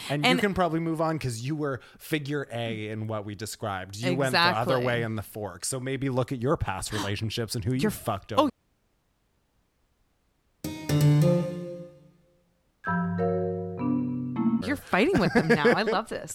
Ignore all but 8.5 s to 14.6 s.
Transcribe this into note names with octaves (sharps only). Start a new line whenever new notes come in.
D#4
D3
D3
F3
G2 F3 E6 G6 G#6
F#4 A#4 C#5 F5
C3 B3 D4
F#3 A3 A#3 C#4 E4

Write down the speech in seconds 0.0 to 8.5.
And, you can probably move on because you were figure A in what we described. You went the other way in the fork. So maybe look at your past relationships and who you fucked oh, over.